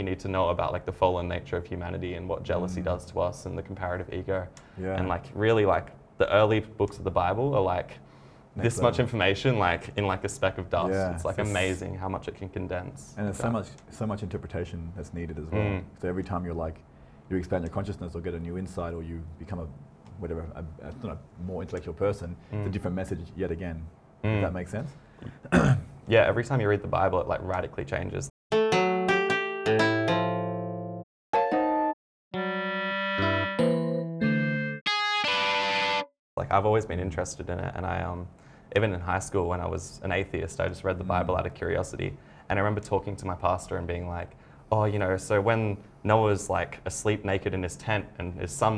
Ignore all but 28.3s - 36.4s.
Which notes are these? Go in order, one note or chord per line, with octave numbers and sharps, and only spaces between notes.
A3
F#3
G4
G4
A2
E4
F3
A#4 C#5 F5 A5
D#4 C5 F#5
F#3 G3
G2 E4
E3 A#3 B4 C5
D3 A3 C5
G#4
D4 B4